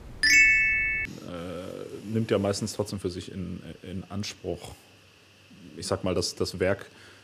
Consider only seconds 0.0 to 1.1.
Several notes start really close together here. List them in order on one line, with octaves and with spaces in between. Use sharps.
A6 B6 C#7 E7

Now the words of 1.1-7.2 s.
äh, nimmt ja meistens trotzdem für sich in, in Anspruch, ich sag mal, das, das Werk